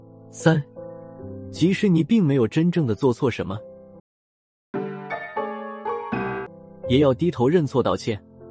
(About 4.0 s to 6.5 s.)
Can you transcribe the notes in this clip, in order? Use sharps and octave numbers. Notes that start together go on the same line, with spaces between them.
D3 G3
D#5 F5 A6 C#7
A3 G#4 C#5 D5
G#4 A#4 C#6
C2 B2 G3 G4 D#7